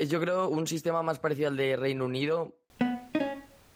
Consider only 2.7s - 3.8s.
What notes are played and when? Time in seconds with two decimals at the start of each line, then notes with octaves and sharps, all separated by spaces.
2.81 B3
3.15 D#4
3.20 C#4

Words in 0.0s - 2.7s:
Yo creo un sistema más parecido al de Reino Unido.